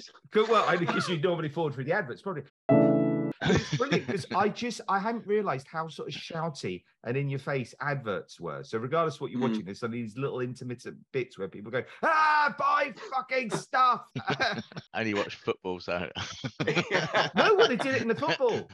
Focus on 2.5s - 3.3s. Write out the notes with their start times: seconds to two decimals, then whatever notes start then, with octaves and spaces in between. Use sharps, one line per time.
2.69 C#3 E3 A3 D4 E5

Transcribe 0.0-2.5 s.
Good. Well, only because you normally forward through the adverts, probably.